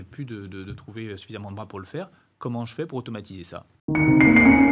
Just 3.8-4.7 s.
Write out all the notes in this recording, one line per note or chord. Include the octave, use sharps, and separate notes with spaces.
D#3
C#7
C3
C7
A#3
C7
C#4 C#7